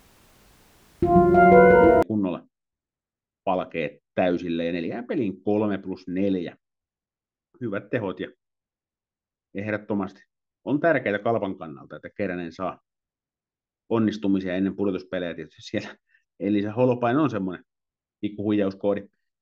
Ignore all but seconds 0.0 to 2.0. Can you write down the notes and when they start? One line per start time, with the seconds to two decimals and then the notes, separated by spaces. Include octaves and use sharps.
1.02 F4
1.16 F#3
1.34 F5
1.52 B4
1.70 A#4
1.83 E4